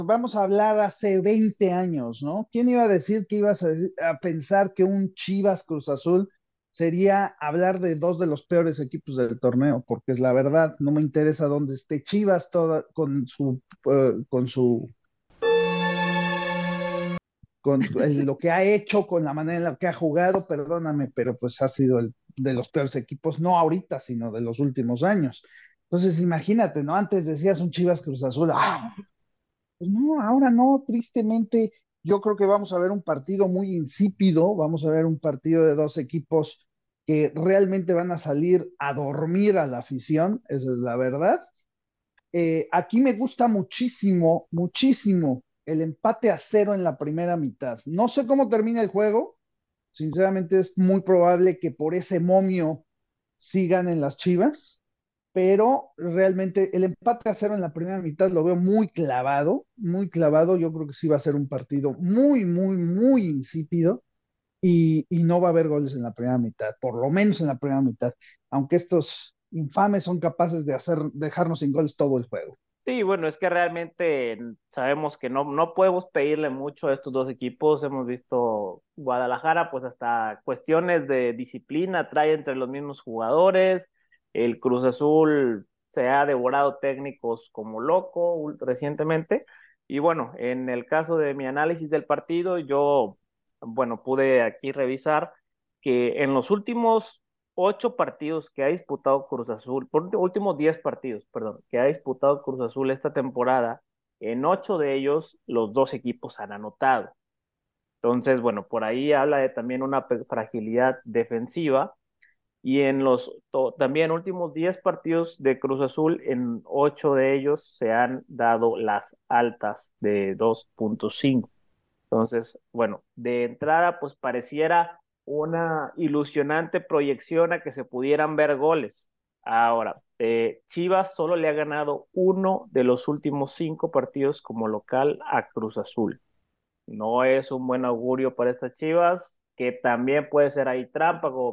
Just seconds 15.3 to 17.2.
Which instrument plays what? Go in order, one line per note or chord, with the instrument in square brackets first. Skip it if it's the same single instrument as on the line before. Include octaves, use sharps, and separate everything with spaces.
[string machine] F3 C#5 C#6 [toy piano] A#4 [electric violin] A5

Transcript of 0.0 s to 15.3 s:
Vamos a hablar hace 20 años, ¿no? ¿Quién iba a decir que ibas a, a pensar que un Chivas Cruz Azul sería hablar de dos de los peores equipos del torneo, porque es la verdad, no me interesa dónde esté Chivas toda, con su, uh, con su,